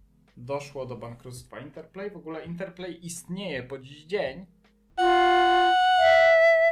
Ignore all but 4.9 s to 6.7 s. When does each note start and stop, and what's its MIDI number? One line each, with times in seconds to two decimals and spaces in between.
4.99 5.69 65
4.99 6.38 78
5.98 6.69 76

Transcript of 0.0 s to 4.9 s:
doszło do bankructwa Interplay. W ogóle Interplay istnieje po dziś dzień,